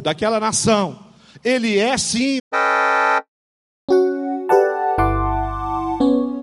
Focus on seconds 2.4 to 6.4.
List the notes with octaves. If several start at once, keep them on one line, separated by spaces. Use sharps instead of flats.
C#4 A4 B4 D#5 G5 A5
C#4 F#4 F#5
G4 A4 B4 D5 F#5 A5
G1 E4 F#5 A5 C6 D6
B3 C#4 C#5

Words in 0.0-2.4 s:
daquela nação, ele é sim